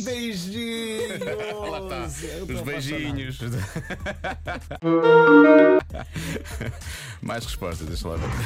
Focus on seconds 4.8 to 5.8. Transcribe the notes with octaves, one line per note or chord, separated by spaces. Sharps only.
E3
A#4
D4
D#4
F#4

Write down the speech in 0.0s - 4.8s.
Beijinhos. Lá está. Os beijinhos.